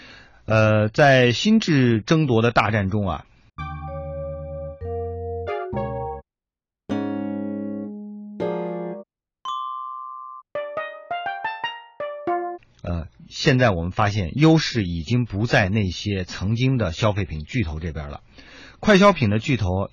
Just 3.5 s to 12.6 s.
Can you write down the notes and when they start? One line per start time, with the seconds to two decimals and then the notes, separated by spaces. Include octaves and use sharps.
3.58 D#2 D3 G5 C#6 D6
3.88 C#5
4.81 F2 B3 A#4 F5
5.47 F#4 G#4 D5 F5
5.73 C#2 B2 A#4 C#5 G5 A#5
6.90 G#2 G#3 C#4
8.40 F3 F#4 G#4 A#4 D5
9.45 C6 D6
10.55 D5
10.77 D#5
11.11 F5
11.26 G5
11.45 A5
11.64 A#5
12.00 D5
12.27 F4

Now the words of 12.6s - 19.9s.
呃，现在我们发现优势已经不在那些曾经的消费品巨头这边了。快消品的巨头